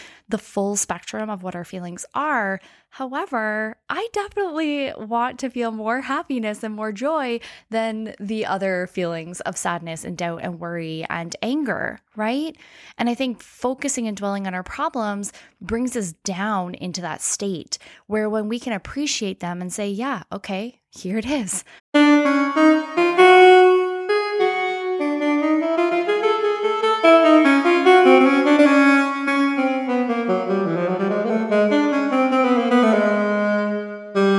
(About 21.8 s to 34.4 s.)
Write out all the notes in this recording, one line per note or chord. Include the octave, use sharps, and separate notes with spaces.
D4
C#4
D#4
F4
F#4
G#4
F#4
D4
D4
D#4
E4
F4
F4
G#4
A4
G#4
A4
A4
E4
D#4
C#4
F4
F#4
C4
C4
C#4
D4
D4
C#4
C#4
C4
B3
A#3
F#3
G3
E3
F3
F#3
G3
G#3
A#3
A3
G#3
D4
C#4
C4
C4
B3
A#3
B3
A3
G#3
G3